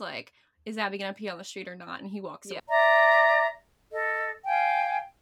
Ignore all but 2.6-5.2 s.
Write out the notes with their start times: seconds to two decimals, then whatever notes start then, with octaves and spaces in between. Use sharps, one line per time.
2.69 D5 E5 A#5
3.92 A4 D#5
4.45 F5 G5 G#5